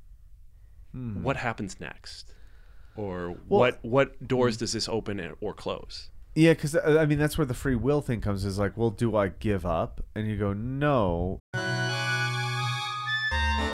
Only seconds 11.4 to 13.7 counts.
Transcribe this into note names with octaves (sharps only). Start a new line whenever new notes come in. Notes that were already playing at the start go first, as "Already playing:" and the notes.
B2 F#3 E4 F#6
G#5 C#6 D6
D#6
A6
D2 C5 A#5
A3 C4 D4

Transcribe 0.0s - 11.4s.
hmm. what happens next or what what doors does this open and- or close yeah, because uh, I mean that's where the free will thing comes. Is like, well, do I give up? And you go, no.